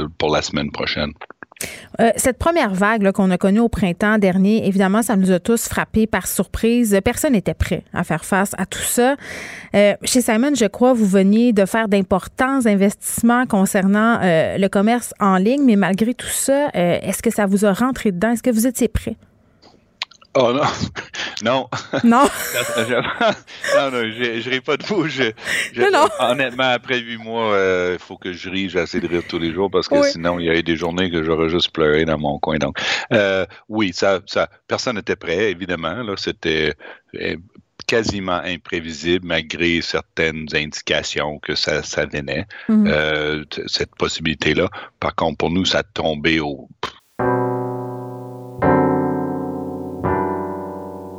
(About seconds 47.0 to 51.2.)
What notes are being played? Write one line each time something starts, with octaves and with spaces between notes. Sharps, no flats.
B2 G3 C4
F#2 D3 G3 C4
F#2 E3 G3 D4